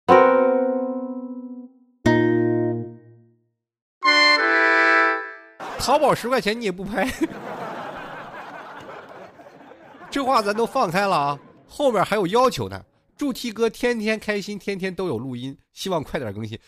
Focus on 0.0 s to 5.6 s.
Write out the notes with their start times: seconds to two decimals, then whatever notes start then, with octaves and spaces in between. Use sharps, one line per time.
0.08 B3 C4 F#4 A#4
2.06 A#2 D#4 F4
4.04 D4 F#4 C6
4.38 E4 G4 A4 B4